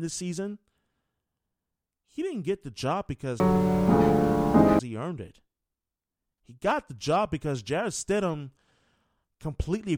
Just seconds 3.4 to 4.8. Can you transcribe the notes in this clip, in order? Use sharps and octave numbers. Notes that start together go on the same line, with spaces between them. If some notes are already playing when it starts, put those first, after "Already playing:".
Already playing: G2 D3 F#3
D2 D3 F3 G#3
G2 E3 G#3 C4 D#4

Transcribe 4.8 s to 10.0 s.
he earned it. He got the job because Jarrett Stidham completely